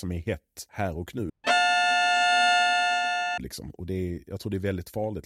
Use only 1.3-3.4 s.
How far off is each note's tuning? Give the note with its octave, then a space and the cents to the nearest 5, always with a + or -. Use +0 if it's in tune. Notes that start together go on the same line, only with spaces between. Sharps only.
F5 +35 A5 +0